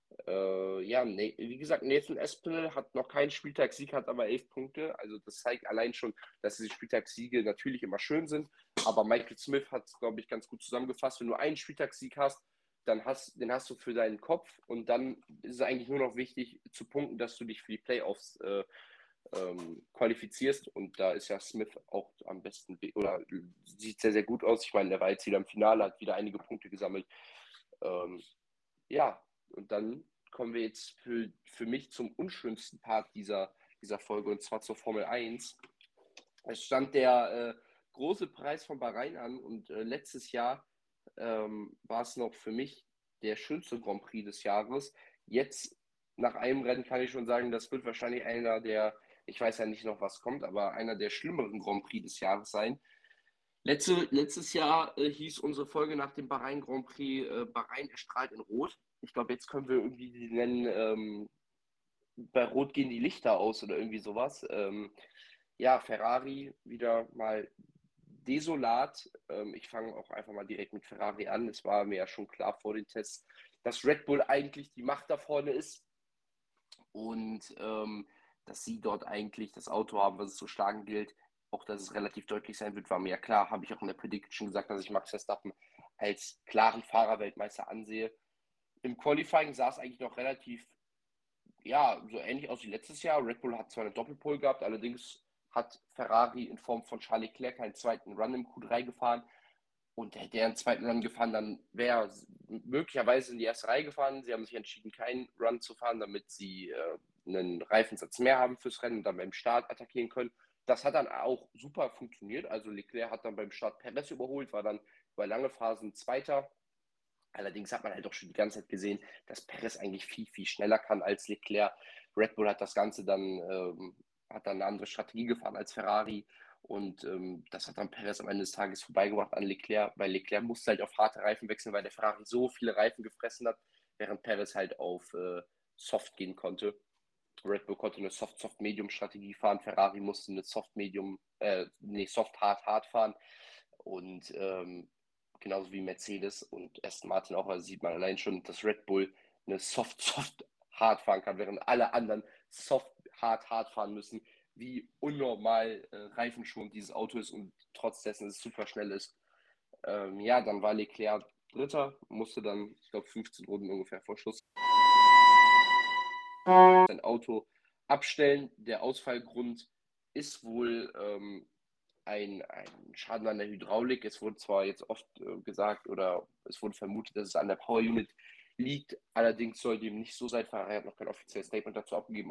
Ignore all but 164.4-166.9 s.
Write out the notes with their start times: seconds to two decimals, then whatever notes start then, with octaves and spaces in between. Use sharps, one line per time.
164.61 B5
166.47 F#3